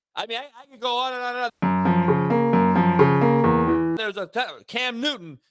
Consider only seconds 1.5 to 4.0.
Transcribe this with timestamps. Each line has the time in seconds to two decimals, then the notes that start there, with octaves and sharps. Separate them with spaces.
1.62 F#2
1.85 F3
2.08 C#3
2.30 A#3
2.53 F#2
2.76 F3
2.99 C#3
3.21 A#3
3.44 E2
3.68 E3